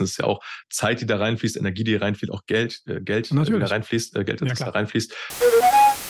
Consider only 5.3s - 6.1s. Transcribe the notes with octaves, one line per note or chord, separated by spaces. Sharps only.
B4
A#4
F#5
G#5